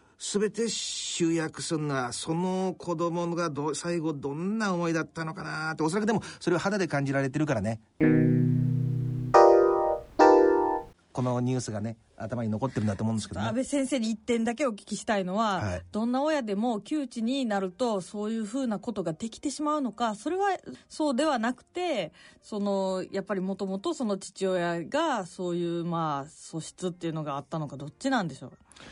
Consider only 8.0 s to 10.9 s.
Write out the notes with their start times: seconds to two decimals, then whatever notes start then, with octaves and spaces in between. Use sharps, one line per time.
8.01 B2 D#3
9.34 F4 G4 A#4 B4 D5 D#5
10.19 D#4 F4 G4 A#4 B4 A5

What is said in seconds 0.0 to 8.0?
べて集約するのは、その子供がどう、最後どんな思いだったのかなって、おそらくでも、それを肌で感じられてるからね、